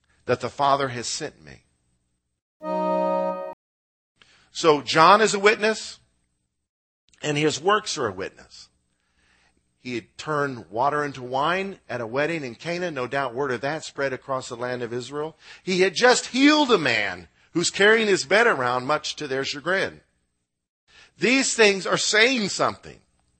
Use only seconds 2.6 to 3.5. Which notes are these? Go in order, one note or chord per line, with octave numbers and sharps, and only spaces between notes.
F#3 D#4 D#5